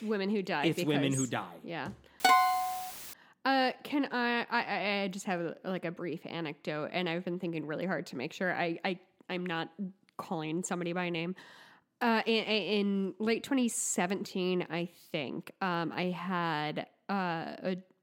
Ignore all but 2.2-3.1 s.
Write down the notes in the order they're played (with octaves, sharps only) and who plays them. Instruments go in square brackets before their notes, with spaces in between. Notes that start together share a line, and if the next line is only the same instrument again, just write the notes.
[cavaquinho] F#5 C6